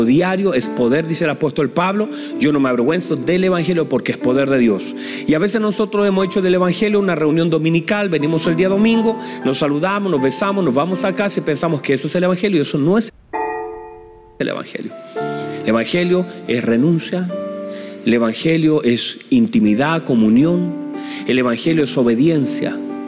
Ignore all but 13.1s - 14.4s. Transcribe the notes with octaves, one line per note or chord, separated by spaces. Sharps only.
F4 A4 F#5 A5 A#5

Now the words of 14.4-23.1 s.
el evangelio. El evangelio es renuncia, el evangelio es intimidad, comunión, el Evangelio es obediencia,